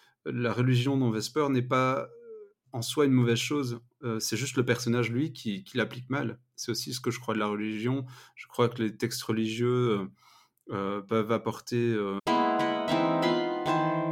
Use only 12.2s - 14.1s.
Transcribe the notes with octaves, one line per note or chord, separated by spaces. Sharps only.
G#3 A#3 B3 E4
E4 D#5 F#5
E3 C4 D#4 E5
B3 F4 B5 C6
D#3 E3 C5 A5